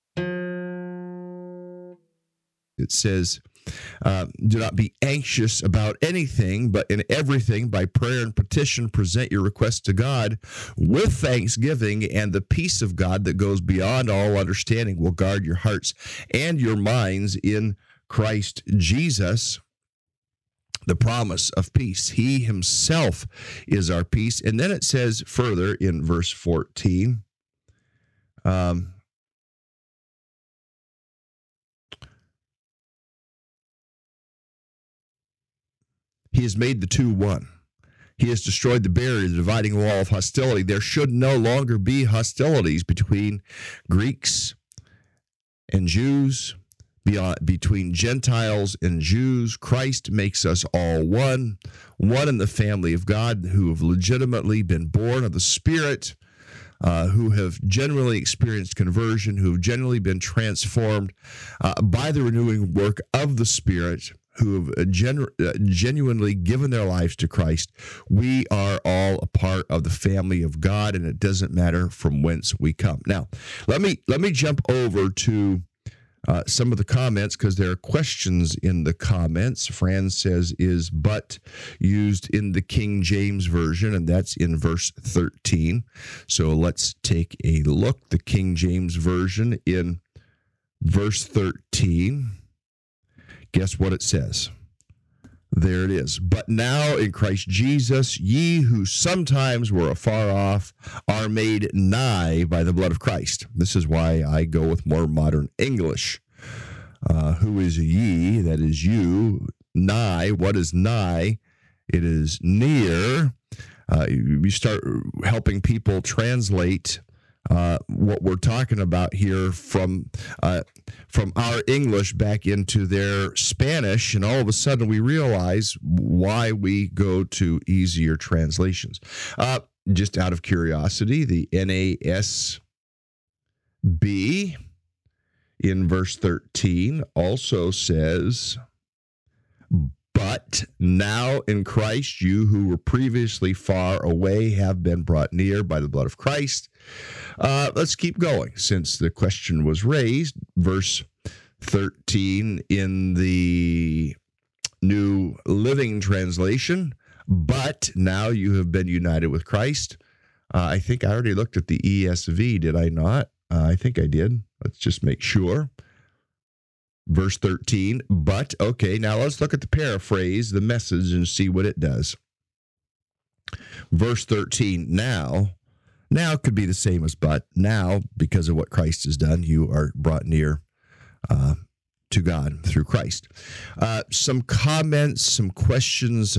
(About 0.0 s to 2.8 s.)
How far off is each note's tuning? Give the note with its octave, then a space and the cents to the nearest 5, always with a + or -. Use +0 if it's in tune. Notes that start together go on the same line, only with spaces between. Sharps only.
F3 +40